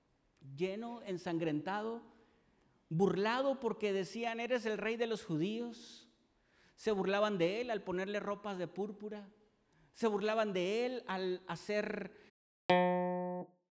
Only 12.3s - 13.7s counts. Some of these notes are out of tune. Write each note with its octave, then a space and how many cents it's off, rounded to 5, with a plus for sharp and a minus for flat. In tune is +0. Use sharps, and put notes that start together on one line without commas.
F3 +45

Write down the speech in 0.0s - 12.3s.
Lleno, ensangrentado burlado porque decían, eres el rey de los judíos. Se burlaban de él al ponerle ropas de púrpura. Se burlaban de él al hacer